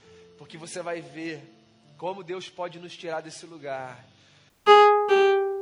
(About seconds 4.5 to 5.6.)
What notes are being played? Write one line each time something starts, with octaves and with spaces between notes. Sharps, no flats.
G#4
G4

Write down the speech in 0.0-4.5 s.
porque você vai ver como Deus pode nos tirar desse lugar.